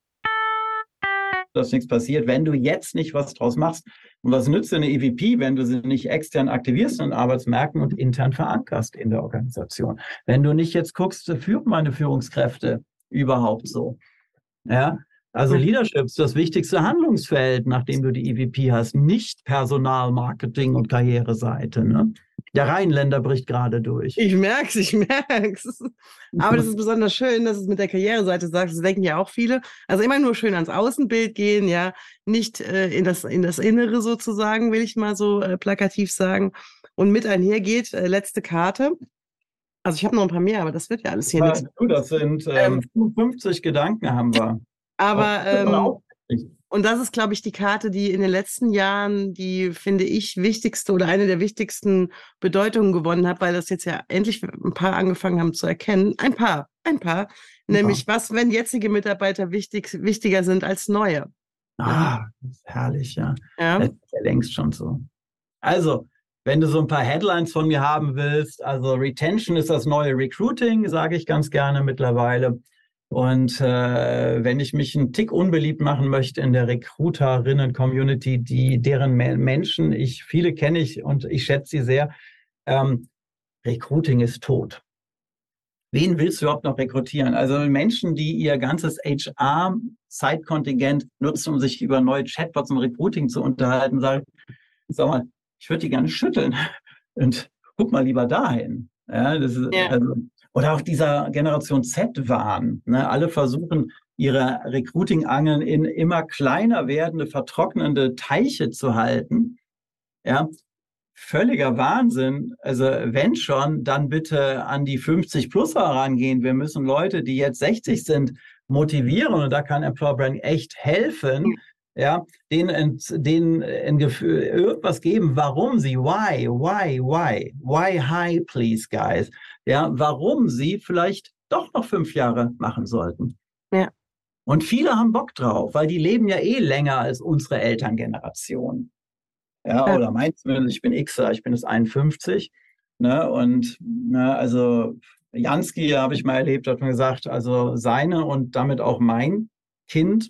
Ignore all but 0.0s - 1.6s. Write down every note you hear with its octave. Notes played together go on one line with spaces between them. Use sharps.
A4
G4
F#4